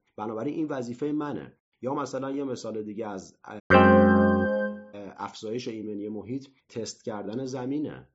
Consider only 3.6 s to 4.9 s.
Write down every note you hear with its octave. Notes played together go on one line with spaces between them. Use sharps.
F#2 G#3 C4 C5 G6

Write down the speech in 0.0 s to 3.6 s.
بنابراین این وظیفه منه. یا مثلا یه مثال دیگه از